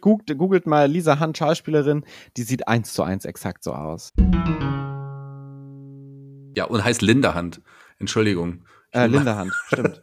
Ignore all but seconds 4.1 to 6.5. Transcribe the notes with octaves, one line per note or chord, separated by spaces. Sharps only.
F#3
E3
D#3
C#3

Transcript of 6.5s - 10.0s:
Ja, und heißt Linda Hunt. Entschuldigung. Äh, Linda Hand, stimmt.